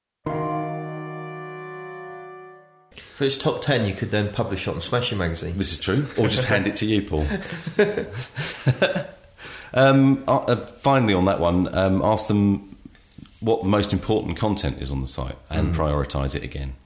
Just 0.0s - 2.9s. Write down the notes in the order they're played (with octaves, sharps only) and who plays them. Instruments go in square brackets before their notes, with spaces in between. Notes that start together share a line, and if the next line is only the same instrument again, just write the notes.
[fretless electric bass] D#3 [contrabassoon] F#3 [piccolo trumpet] D5 [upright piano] F5 C6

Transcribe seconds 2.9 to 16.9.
If it's top 10, you could then publish it on Smashing Magazine. This is true, or just hand it to you, Paul. um, uh, uh, finally, on that one, um, ask them what the most important content is on the site and prioritise it again.